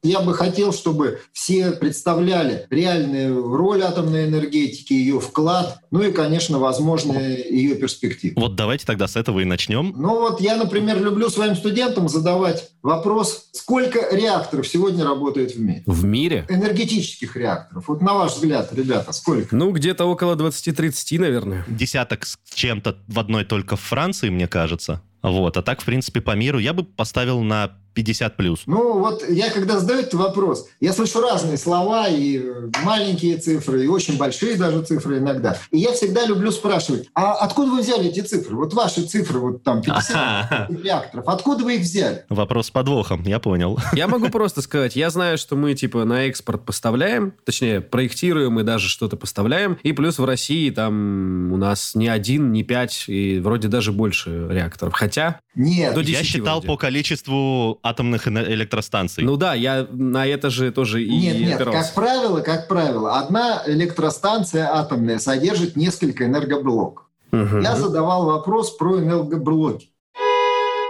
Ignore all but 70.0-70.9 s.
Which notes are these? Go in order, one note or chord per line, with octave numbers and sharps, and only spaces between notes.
G#4 B4